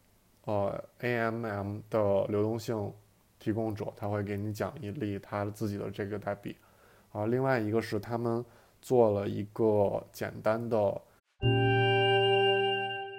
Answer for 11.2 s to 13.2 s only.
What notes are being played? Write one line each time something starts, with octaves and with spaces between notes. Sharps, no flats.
A#2 G3 C#4 G5 F7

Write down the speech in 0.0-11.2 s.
呃，AMM 的流动性 提供者，他会给你奖一粒他自己的这个代币，啊，另外一个是他们做了一个简单的